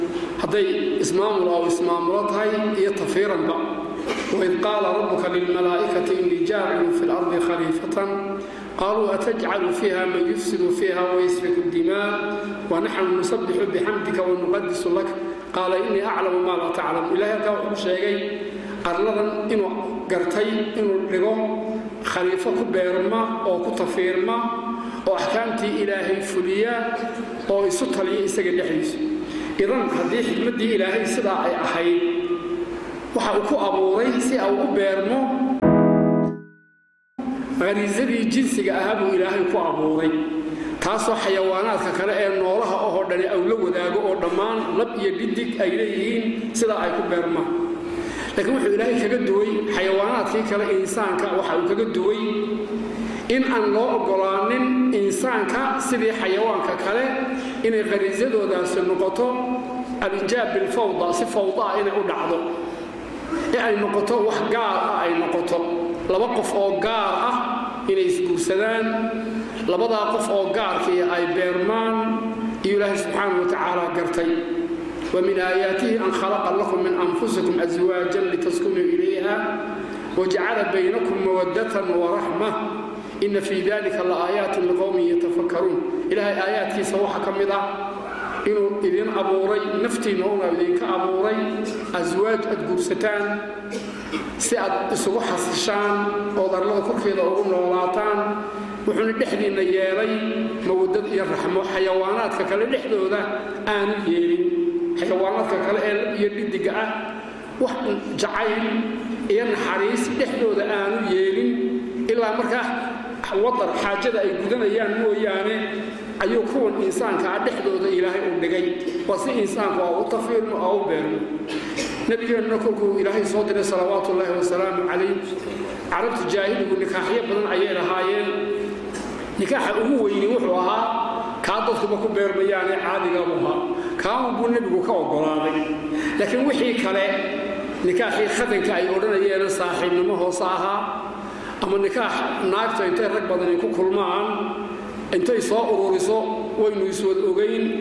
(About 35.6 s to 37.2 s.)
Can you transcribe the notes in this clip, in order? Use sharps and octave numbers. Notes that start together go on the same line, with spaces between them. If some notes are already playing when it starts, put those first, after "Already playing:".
E3 G#3 B3 D#4